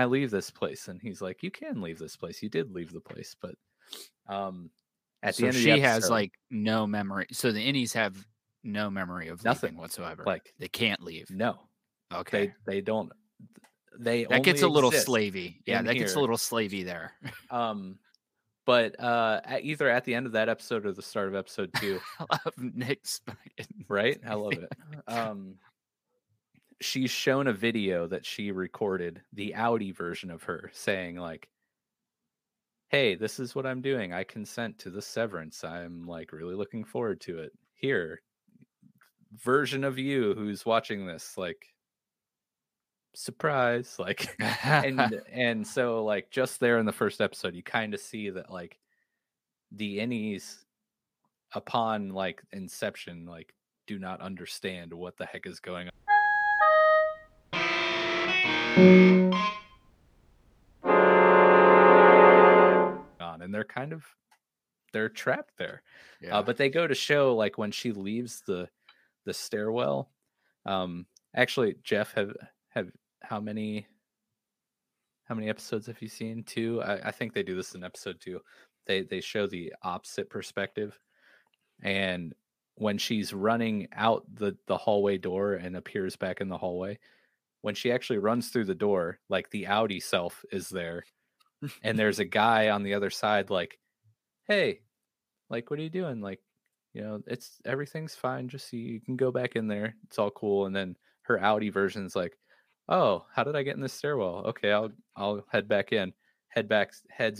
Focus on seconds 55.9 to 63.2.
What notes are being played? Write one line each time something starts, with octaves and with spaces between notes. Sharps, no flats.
G#5
D#5
F3 E4
F#4
A#2 D#4
F#3
G#3 C6
D3 F#3 G#3 C4 D4 F4